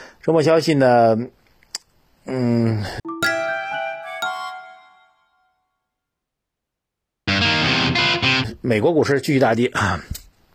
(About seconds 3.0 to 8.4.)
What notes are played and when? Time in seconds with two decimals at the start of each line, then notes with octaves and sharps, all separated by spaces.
3.05 E4 D6
3.23 E5 G5 F6 G#6 B6
3.48 G6
3.71 G#5 F#6 F#7
4.03 F#5 D6 G#6
4.22 F#5 A5 C6 C#6 F6
7.28 G2
7.41 D#3 A#3
7.61 E2 C3
7.96 F4 B4
8.23 C3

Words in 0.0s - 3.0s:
周末消息呢，嗯，